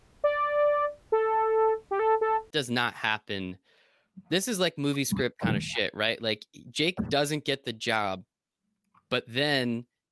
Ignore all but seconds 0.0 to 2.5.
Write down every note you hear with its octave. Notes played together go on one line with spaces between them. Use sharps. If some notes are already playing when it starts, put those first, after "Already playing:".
D5
A4
G4
A4
A4